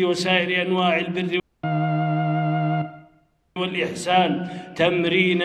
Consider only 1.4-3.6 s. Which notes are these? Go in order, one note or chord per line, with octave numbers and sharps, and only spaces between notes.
D#3 F5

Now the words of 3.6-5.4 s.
والإحسان تمرينا